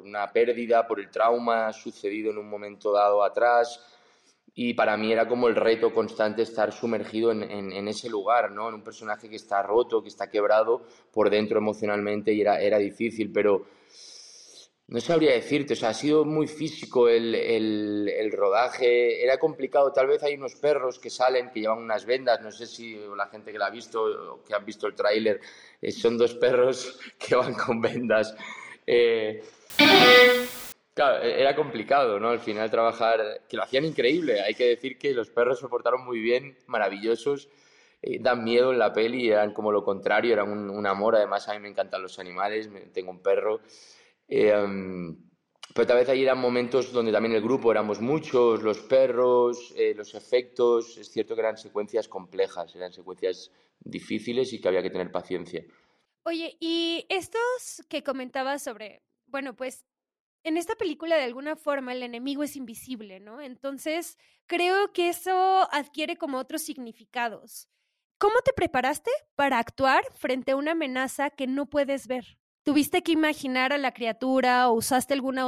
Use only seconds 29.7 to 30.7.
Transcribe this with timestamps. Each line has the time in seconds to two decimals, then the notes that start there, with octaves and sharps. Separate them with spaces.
29.80 D4
29.85 D#4
29.90 G4
29.95 F#4
30.00 B3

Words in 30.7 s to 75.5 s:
Claro, e-, era complicado, ¿no? Al final trabajar, que lo hacían increíble. Hay que decir que los perros se portaron muy bien, maravillosos. Eh, dan miedo en la peli, eran como lo contrario, eran un, amor. Además, a mí me encantan los animales, tengo un perro. Eh, pero tal vez ahí eran momentos donde también el grupo éramos muchos, los perros, eh, los efectos. Es cierto que eran secuencias complejas, eran secuencias difíciles y que había que tener paciencia. Oye, y estos que comentabas sobre, bueno, pues en esta película de alguna forma el enemigo es invisible, ¿no? Entonces, creo que eso adquiere como otros significados. ¿Cómo te preparaste para actuar frente a una amenaza que no puedes ver? ¿Tuviste que imaginar a la criatura o usaste alguna